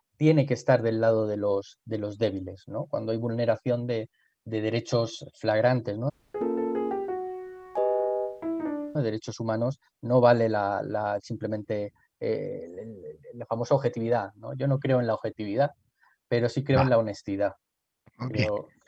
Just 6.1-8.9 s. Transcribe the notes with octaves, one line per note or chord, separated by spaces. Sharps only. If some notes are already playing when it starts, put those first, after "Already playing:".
G#4
A#3 C#4 F4 A4 A#4
A4
G#4
G4
F#4
G4 B4 D#5 G#5
E4
D#4
D4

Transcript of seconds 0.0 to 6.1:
tiene que estar del lado de los, de los débiles, ¿no? Cuando hay vulneración de, de derechos flagrantes, ¿no?